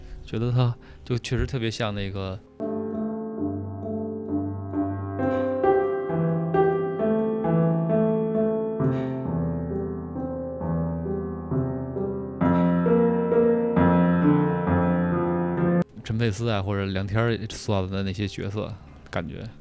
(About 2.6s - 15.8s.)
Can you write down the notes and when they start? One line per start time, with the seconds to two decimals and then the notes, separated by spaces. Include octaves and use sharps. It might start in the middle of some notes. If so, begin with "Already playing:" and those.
Already playing: G2 A3
2.93 A3
3.38 G2
3.83 A3
4.28 G2
4.73 G2
5.19 C4
5.64 G4
6.09 E3
6.54 G4
6.99 A3
7.44 E3
7.89 A3
8.35 A3
8.80 C3
9.25 E2
9.70 G3
10.15 C4
10.61 E2
11.05 G3
11.51 C3
11.96 G3
12.41 F2
12.86 A#3
13.32 A#3
13.76 F2
14.22 D3
14.67 F2
15.12 F3
15.57 F3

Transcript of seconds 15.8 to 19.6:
陈佩斯啊或者梁天儿塑造的那些角色，感觉